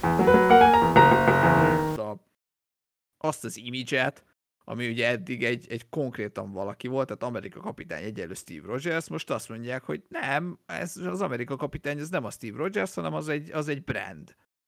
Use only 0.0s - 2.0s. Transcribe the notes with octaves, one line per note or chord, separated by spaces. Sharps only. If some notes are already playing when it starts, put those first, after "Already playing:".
E2
F#3
B4
F#3
A#3 F#5
A#3 G#5
A#5
E2
F#1 A#5
F#1
F#1
E2
D#3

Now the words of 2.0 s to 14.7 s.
a azt az imidzset, ami ugye eddig egy, egy konkrétan valaki volt, tehát Amerika kapitány egyelő Steve Rogers, most azt mondják, hogy nem, ez az Amerika kapitány, ez nem a Steve Rogers, hanem az egy, az egy brand.